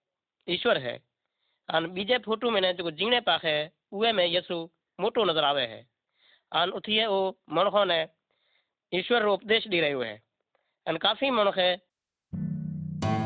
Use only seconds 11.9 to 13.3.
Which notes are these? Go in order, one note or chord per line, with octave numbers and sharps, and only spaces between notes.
F#2 D#3 F#3 A3
A2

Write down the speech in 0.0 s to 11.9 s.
ईश्वर है અને બીજે फोटो में जो जीने पाखे है उहे में यीशु मोटो नजर आवे है અને उथिए वो मनुखों ने ईश्वर रो उपदेश दी रहो है અને काफी मनुख है